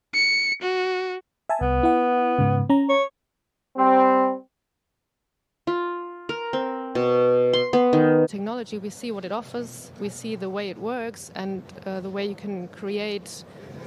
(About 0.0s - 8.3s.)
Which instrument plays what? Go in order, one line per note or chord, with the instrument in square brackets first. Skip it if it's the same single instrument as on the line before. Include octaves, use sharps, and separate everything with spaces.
[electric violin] C#7
F#4
[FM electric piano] E5 G#5 A5
[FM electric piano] C2 [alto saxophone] B3
[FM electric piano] E4 F#5
G#2 C#3
C#4 A#5
[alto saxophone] C#5
[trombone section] G3 C4
[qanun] F4
A#4
C4
B2
C6
B3
D#3